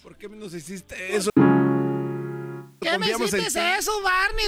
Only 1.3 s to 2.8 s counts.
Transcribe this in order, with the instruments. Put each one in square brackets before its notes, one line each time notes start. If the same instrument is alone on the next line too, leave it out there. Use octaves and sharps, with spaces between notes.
[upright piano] C#3 F3 F#3 G#3 C#4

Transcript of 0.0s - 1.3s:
¿Por qué nos hiciste eso?